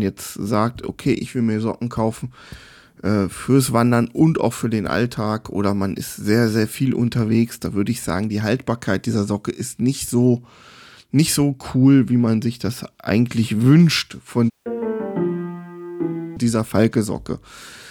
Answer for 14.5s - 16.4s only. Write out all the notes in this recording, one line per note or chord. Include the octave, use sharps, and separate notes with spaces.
A#3
A3
G3
F3
E3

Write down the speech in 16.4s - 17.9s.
dieser Falke-Socke.